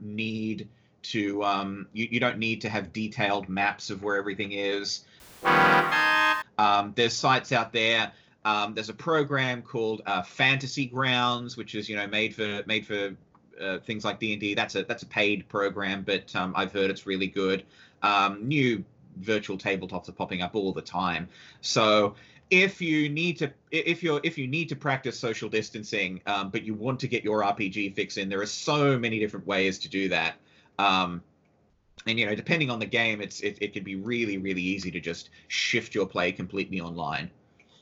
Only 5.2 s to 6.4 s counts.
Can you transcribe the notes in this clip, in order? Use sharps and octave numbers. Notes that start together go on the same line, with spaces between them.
D#3 F3 G3 B3 C#4
D#4 A5 C6 D#6 G#6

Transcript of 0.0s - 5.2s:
need to um, you, you don't need to have detailed maps of where everything is.